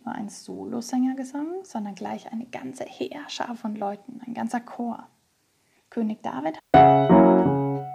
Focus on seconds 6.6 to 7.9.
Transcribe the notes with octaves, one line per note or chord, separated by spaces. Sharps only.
C#3 E5 F#5
F#3 A#3 C#4 E4
C#3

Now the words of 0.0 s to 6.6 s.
nur ein Solosänger gesungen, sondern gleich eine ganze Heerschar von Leuten, ein ganzer Chor. König David